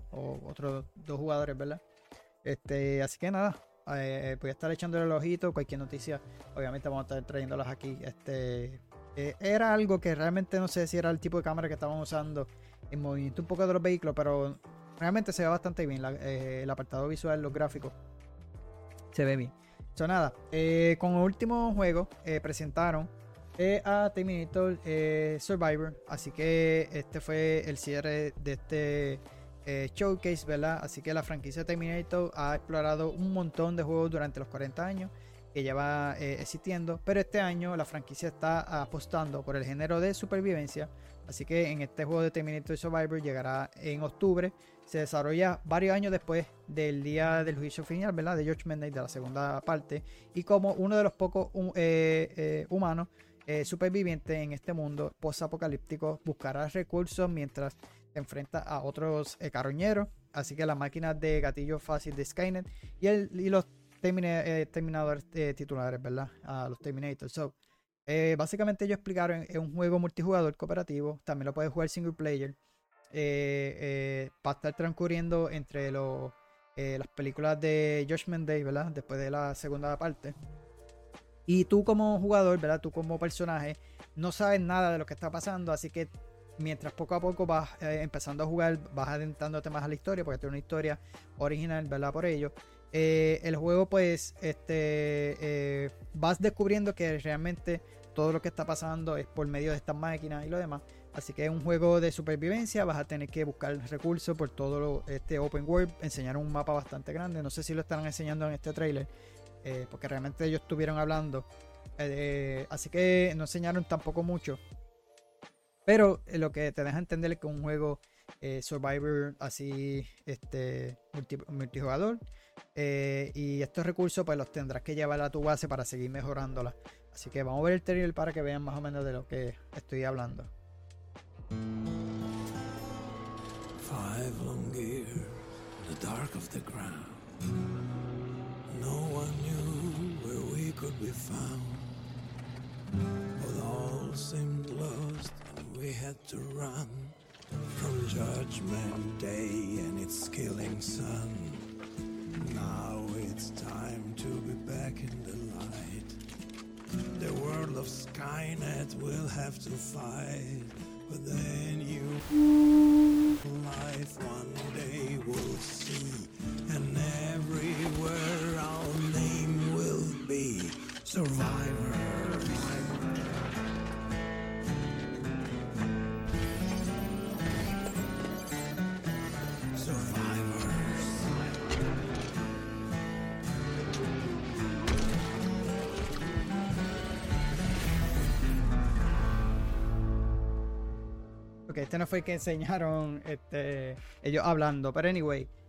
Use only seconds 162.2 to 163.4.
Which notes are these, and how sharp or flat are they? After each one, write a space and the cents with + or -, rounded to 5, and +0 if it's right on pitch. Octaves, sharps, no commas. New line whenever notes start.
D4 +30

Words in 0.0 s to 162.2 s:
o otros dos jugadores, ¿verdad? Este, así que nada, eh, voy a estar echándole el ojito. Cualquier noticia, obviamente vamos a estar trayéndolas aquí. Este eh, era algo que realmente no sé si era el tipo de cámara que estaban usando en movimiento un poco de los vehículos, pero realmente se ve bastante bien. Eh, el apartado visual, los gráficos, se ve bien. So, nada, con el último juego presentaron a Terminator Survivor. Así que este fue el cierre de este eh, showcase, ¿verdad? Así que la franquicia Terminator ha explorado un montón de juegos durante los 40 años que lleva eh, existiendo, pero este año la franquicia está apostando por el género de supervivencia, así que en este juego de Terminator Survivor llegará en octubre, se desarrolla varios años después del día del juicio final, ¿verdad? De George Mendez de la segunda parte, y como uno de los pocos eh, humanos supervivientes en este mundo post-apocalíptico buscará recursos mientras enfrenta a otros eh, carroñeros. Así que las máquinas de gatillo fácil de Skynet y, el, y los eh, terminadores eh, titulares, ¿verdad? A los Terminators. So, básicamente ellos explicaron, es un juego multijugador cooperativo, también lo puedes jugar single player. va a estar transcurriendo entre los, las películas de Judgment Day, ¿verdad? Después de la segunda parte. Y tú como jugador, ¿verdad? Tú como personaje, no sabes nada de lo que está pasando, así que mientras poco a poco vas eh, empezando a jugar, vas adentrándote más a la historia, porque tiene una historia original, ¿verdad? Por ello. Eh, el juego, pues, este, eh, vas descubriendo que realmente todo lo que está pasando es por medio de estas máquinas y lo demás. Así que es un juego de supervivencia, vas a tener que buscar recursos por todo este open world, enseñar un mapa bastante grande. No sé si lo estarán enseñando en este trailer, porque realmente ellos estuvieron hablando. así que no enseñaron tampoco mucho. Pero eh, lo que te deja entender es que un juego eh, Survivor así, este, multijugador. Eh, y estos recursos pues los tendrás que llevar a tu base para seguir mejorándola. Así que vamos a ver el trailer para que vean más o menos de lo que estoy hablando. Five long years in the dark of the ground. No one knew where we could be found. But all seemed lost we had to run from Judgment Day and its killing sun. Now it's time to be back in the light. The world of Skynet will have to fight, but then new